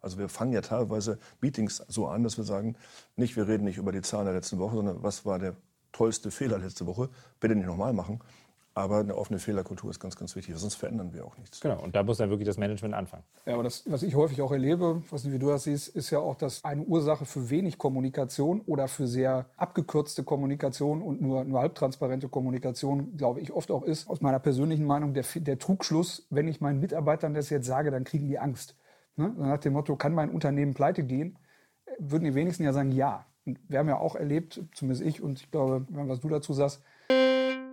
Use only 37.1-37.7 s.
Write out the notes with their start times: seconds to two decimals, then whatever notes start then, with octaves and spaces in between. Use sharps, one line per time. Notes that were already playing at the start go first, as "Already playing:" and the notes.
Already playing: C4